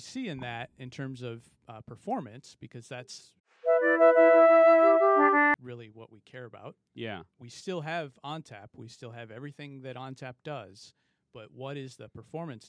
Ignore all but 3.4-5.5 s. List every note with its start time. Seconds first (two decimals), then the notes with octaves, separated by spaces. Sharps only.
3.65 B4 E5
3.81 E4 D5
3.98 B4 E5
4.14 E4 E5
4.32 E4
4.48 E4
4.64 E4
4.81 G4
4.98 G4
5.14 D4
5.30 D4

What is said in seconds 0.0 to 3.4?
see in that in terms of uh, performance, because that's